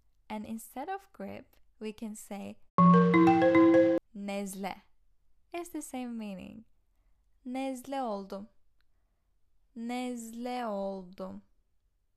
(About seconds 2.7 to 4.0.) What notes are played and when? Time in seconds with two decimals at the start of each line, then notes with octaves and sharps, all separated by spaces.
2.78 F3
2.94 A#4
3.14 E4
3.27 G5
3.42 C5
3.55 E4
3.74 C5